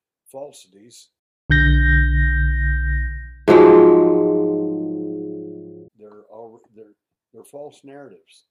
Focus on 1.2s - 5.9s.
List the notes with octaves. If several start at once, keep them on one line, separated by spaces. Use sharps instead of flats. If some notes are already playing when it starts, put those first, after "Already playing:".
B1 D3 G6 A#6
G#2 F3 F#3 G#3